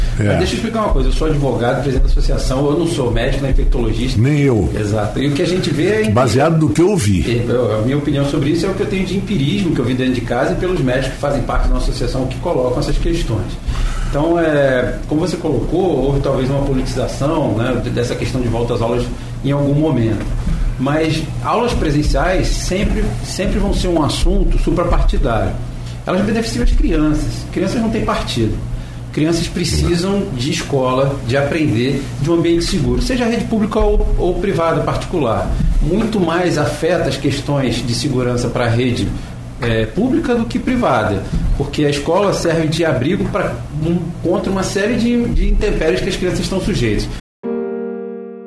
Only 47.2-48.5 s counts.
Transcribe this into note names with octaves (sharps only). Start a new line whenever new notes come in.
G3 A#3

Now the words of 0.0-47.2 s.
É. Mas deixa eu explicar uma coisa, eu sou advogado, presidente da associação, eu não sou médico, nem infectologista. Nem eu. Exato. E o que a gente vê é. Baseado no que eu ouvi. a minha opinião sobre isso é o que eu tenho de empirismo, que eu vi dentro de casa, e pelos médicos que fazem parte da nossa associação que colocam essas questões. Então, é, como você colocou, houve talvez uma politização né, dessa questão de volta às aulas em algum momento. Mas aulas presenciais sempre, sempre vão ser um assunto suprapartidário. Elas beneficiam as crianças. Crianças não têm partido. Crianças precisam de escola, de aprender, de um ambiente seguro, seja rede pública ou, ou privada, particular. Muito mais afeta as questões de segurança para a rede é, pública do que privada, porque a escola serve de abrigo para um, contra uma série de, de intempéries que as crianças estão sujeitas.